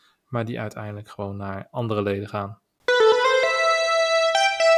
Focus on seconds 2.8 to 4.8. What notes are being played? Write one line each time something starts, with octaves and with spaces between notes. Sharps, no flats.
B4
A4
B4
C5
E5
G5
E5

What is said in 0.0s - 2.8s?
maar die uiteindelijk gewoon naar andere leden gaan.